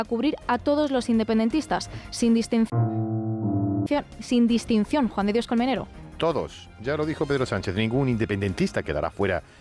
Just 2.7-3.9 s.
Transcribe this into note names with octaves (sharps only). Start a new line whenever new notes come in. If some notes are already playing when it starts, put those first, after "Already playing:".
A#2
A2
G2
A2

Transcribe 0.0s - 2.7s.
a cubrir a todos los independentistas, sin